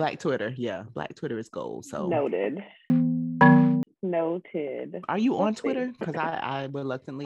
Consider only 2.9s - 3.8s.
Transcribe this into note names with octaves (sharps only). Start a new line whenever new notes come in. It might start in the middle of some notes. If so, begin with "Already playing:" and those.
Already playing: E3 B3
D#3 F#3 B3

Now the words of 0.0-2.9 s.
Black Twitter. Yeah. Black Twitter is gold. So noted.